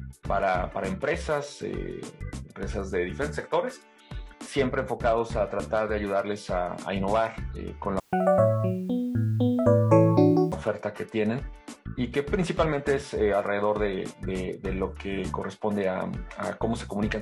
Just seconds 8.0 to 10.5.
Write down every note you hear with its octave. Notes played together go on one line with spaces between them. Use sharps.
F#3 F#5
E5
D5 F#5
A2 C#5 E5
F#3
B3
A2
B3
E5
A2 B4 D5
E3 A4 C#5
E3 D4 F#4
F#4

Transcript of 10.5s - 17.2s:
oferta que tienen y que principalmente es eh, alrededor de, lo que corresponde a, cómo se comunican